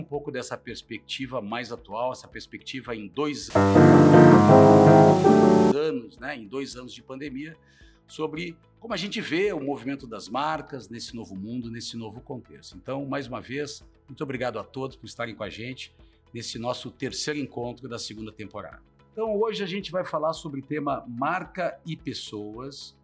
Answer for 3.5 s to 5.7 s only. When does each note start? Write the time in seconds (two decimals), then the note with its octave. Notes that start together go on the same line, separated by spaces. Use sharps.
3.55 G2
3.74 D3 F3 A#3 D#4
3.92 G2
4.12 D3 F3 A#3 D#4
4.30 G#2
4.48 D#3 G#3 C4 E4
4.68 G#2
4.86 D#3 G#3 C4 E4
5.05 F#3
5.24 A3 D4 G4
5.43 F#3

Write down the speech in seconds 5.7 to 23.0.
anos, né, em dois anos de pandemia, sobre como a gente vê o movimento das marcas nesse novo mundo, nesse novo contexto. Então, mais uma vez, muito obrigado a todos por estarem com a gente nesse nosso terceiro encontro da segunda temporada. Então hoje a gente vai falar sobre o tema marca e pessoas,